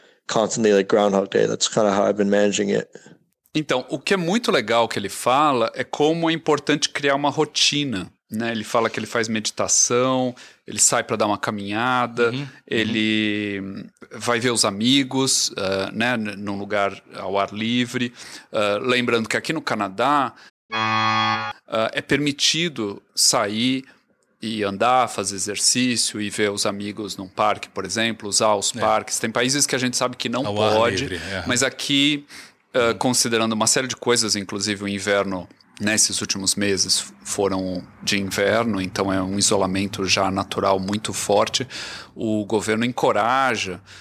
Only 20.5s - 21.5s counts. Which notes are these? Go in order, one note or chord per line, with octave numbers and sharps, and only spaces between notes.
A2 G#5 C#6